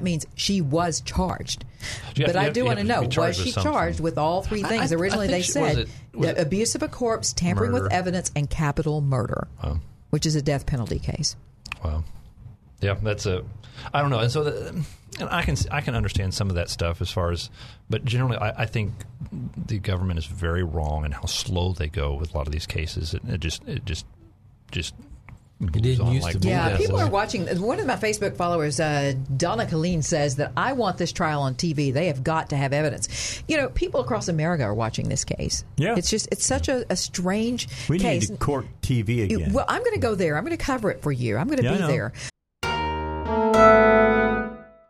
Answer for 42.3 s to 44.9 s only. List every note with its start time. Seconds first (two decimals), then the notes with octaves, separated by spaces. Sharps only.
42.63 D#2 A#4
43.25 A3 A#3
43.54 G#1 B3 E5